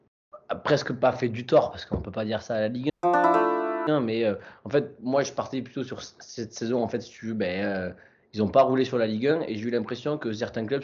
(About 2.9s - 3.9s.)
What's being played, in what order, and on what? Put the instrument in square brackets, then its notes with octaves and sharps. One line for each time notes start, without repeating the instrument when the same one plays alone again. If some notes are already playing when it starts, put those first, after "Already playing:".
[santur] F3
D4
E4
A3